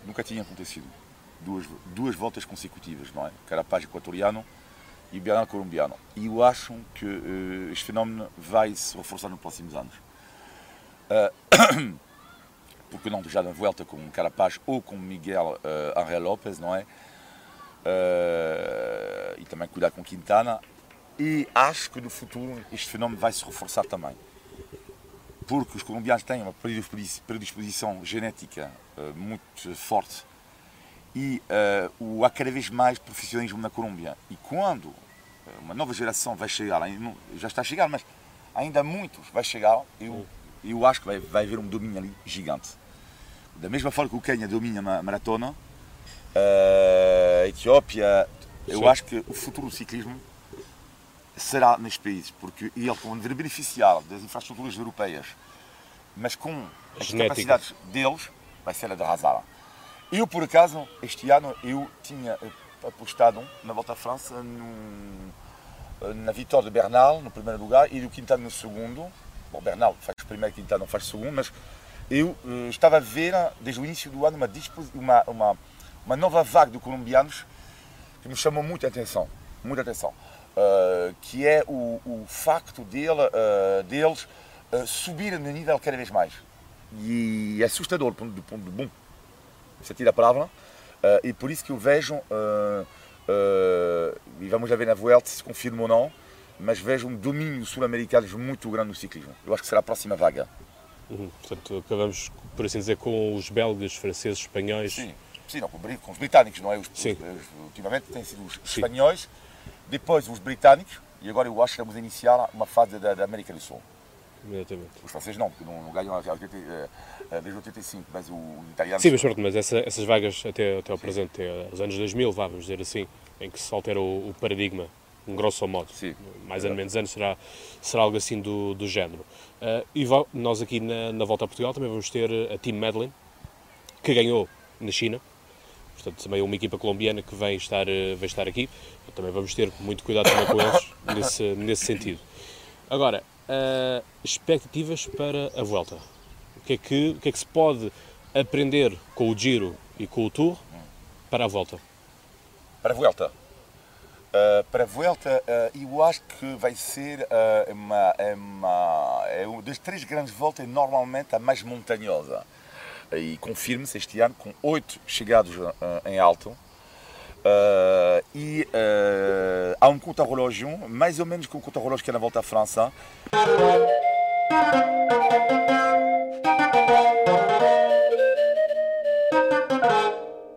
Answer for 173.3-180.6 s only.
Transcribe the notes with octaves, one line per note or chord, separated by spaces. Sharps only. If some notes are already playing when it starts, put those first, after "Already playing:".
G#3
G3 A#4
F3 G#4
A#4
D5
F5
D#4
D4
C4
A#3
G5
A#3 F5
C4
C4
D#4 G5
D4
A#3 G5
A#3
G5
F5
F3
G3
G#3
A#3 D#5
D5
A#4
C5
D5
D#5
D5
D#5
D5
D#4 C5
D4
C4
A#3
G#3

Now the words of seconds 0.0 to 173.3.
Nunca tinha acontecido. Duas, duas voltas consecutivas, não é? Carapaz equatoriano e Bianal colombiano. E eu acho que uh, este fenómeno vai se reforçar nos próximos anos. Uh, porque não já na volta com Carapaz ou com Miguel uh, Angel Lopes, não é? Uh, e também cuidar com Quintana. E acho que no futuro este fenómeno vai se reforçar também. Porque os colombianos têm uma predisposição genética uh, muito forte e uh, há cada vez mais profissionalismo na Colômbia. E quando uma nova geração vai chegar, já está a chegar, mas ainda muitos vai chegar, eu, eu acho que vai, vai haver um domínio ali gigante. Da mesma forma que o Quênia domina a maratona, a Etiópia, eu Sim. acho que o futuro do ciclismo será nestes países, porque ele vão beneficiar das infraestruturas europeias, mas com as Genética. capacidades deles, vai ser a de arrasar. Eu, por acaso, este ano, eu tinha apostado na Volta à França na vitória de Bernal, no primeiro lugar, e do Quintana no segundo. Bom, Bernal faz primeiro, Quintana não faz segundo, mas eu uh, estava a ver, desde o início do ano, uma, uma, uma, uma nova vaga de colombianos que me chamou muita atenção, muita atenção, uh, que é o, o facto dele, uh, deles subirem no nível cada vez mais. E é assustador do ponto de bom sentido da palavra, e por isso que eu vejo e vamos ver na Vuelta se confirma ou não, mas vejo um domínio sul-americano muito grande no ciclismo. Eu acho que será a próxima vaga. Uhum. Portanto, acabamos, por assim dizer, com os belgas, franceses, espanhóis. Sim, sim não, com os britânicos, não é? Os, sim. Os, ultimamente têm sido os sim. espanhóis, depois os britânicos, e agora eu acho que vamos iniciar uma fase da, da América do Sul. Exatamente. Os franceses não, porque não, não ganham eh, eh, desde 85, mas o italiano... Sim, mas, pronto, mas essa, essas vagas até, até ao presente, até aos anos 2000, vá, vamos dizer assim, em que se altera o, o paradigma, um grosso modo, Sim, mais ou menos anos, será, será algo assim do, do género. Uh, e nós aqui na, na Volta a Portugal também vamos ter a Team Medlin, que ganhou na China, portanto também uma equipa colombiana que vem estar, vem estar aqui, também vamos ter muito cuidado também com eles nesse, nesse sentido. Agora, uh, expectativas para a volta. O que, é que, o que é que se pode aprender com o Giro e com o Tour para a volta? Para a volta? Uh, para a volta, uh, eu acho que vai ser uh, uma, uma, é uma das três grandes voltas, normalmente a mais montanhosa. E confirme-se este ano com oito chegados em alto. e há um contra-relógio, mais ou menos com o contra-relógio que é na volta à França,